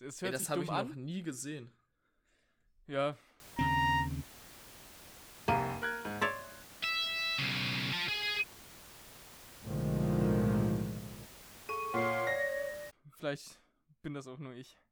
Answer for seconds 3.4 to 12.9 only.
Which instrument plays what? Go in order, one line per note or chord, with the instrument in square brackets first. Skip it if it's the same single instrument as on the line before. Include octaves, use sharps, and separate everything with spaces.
[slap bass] D#2 C#3 C4 [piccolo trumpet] A#5
[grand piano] F1 C2 D#7 [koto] A#3
[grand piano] A#4 F#6 G#6
G#2
[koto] C#5 D5 E5 [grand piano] C6
[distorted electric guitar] E5
B1 C#3
F4 A5
G#4
[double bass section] B1 A2 D3 D#3 F3 G#3
[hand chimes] G#4 A4 C#6 [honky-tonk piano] D#7
[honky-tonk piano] A#2 [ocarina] C#5 [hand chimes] F#5 C7
[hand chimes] D5 [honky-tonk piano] A#6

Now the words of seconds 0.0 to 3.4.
Es hört ja, das habe ich an. noch nie gesehen. Ja,